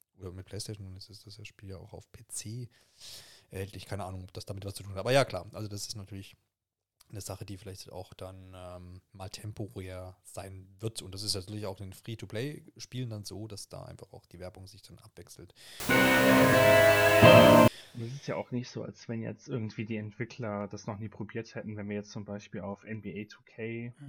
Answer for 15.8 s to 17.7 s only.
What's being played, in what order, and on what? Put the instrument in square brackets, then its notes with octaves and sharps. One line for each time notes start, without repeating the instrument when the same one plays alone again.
[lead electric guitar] C2 C4 [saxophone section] E3 D#4 F#5
[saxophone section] G#2
[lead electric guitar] E4
[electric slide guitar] A#2 E3 D4 [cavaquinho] D#4 C5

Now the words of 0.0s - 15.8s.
oder mit PlayStation und jetzt ist das Spiel ja auch auf PC erhältlich. Keine Ahnung, ob das damit was zu tun hat. Aber ja, klar, also das ist natürlich eine Sache, die vielleicht auch dann ähm, mal temporär sein wird. Und das ist natürlich auch in den Free-to-Play-Spielen dann so, dass da einfach auch die Werbung sich dann abwechselt.